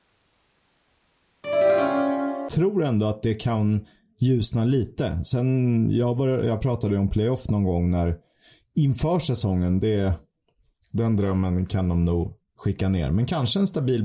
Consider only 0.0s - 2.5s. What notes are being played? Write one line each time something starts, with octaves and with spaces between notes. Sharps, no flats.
D5
E4
G4
F4
C#4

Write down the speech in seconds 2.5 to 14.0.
tror ändå att det kan ljusna lite. Sen, jag, började, jag pratade om playoff någon gång när inför säsongen, det, den drömmen kan de nog skicka ner. Men kanske en stabil